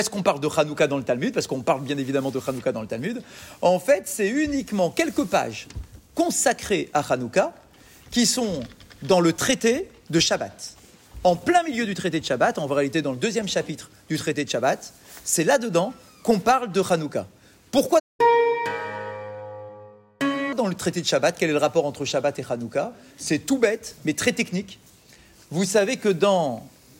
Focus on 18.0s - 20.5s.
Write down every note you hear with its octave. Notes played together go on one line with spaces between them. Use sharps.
A#4
G#2
C#4